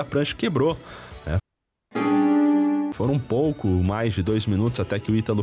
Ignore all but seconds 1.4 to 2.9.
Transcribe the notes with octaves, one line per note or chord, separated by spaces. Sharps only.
G3 C#4 D4 G#4 G5